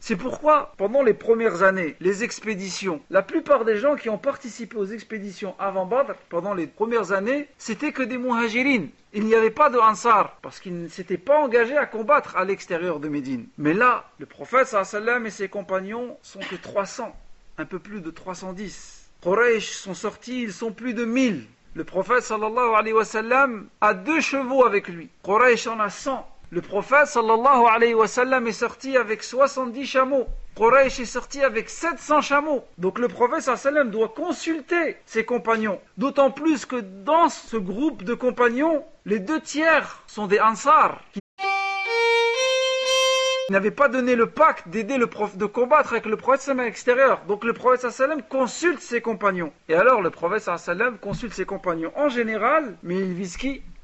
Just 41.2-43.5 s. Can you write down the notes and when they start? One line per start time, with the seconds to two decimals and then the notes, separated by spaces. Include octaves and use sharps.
41.39 G4
41.87 A#4
42.36 C5
42.85 C5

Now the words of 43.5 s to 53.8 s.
n'avaient pas donné le pacte d'aider le prof, de combattre avec le prophète sallam à l'extérieur. Donc le prophète sallam consulte ses compagnons. Et alors le prophète sallam consulte ses compagnons en général, mais il vise qui?